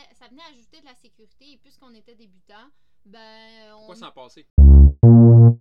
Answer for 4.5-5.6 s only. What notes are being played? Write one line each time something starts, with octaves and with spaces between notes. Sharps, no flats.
C#2
A#2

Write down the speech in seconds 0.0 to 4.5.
ça venait ajouter de la sécurité et puisqu'on était débutant, ben on Pourquoi s'en passer?